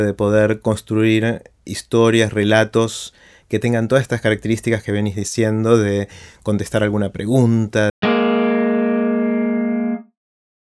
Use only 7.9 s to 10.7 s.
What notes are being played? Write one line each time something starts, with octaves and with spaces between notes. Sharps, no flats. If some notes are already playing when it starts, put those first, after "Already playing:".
G#3 A#3